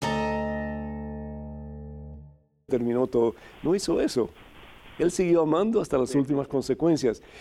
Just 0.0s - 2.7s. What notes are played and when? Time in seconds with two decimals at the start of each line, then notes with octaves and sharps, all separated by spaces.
0.02 D2 A4 D#5 A#5